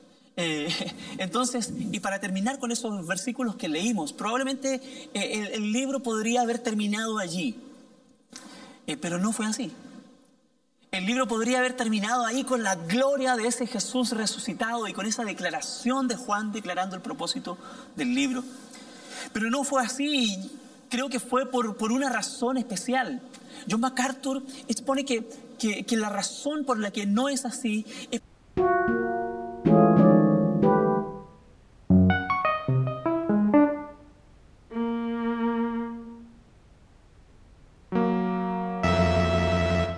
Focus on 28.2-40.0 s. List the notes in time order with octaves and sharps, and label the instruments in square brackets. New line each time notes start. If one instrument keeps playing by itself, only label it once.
[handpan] F4 F#4
A#3
E3 G#3 A3 C#4 F4 G#4
D#3 F3 G#3 C#4 D5
G3 A3 G4 B4
[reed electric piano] F#2
F#5
C#6
D#5
C3
D#5
E4
G#3
D4
[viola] A#3
[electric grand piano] F#3 A#3
[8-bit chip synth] F2 E5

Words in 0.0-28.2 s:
Eh, entonces, y para terminar con esos versículos que leímos, probablemente el, el, libro podría haber terminado allí, pero no fue así. El libro podría haber terminado ahí con la gloria de ese Jesús resucitado y con esa declaración de Juan declarando el propósito del libro. Pero no fue así creo que fue por, por una razón especial. John MacArthur expone que, que, que, la razón por la que no es así es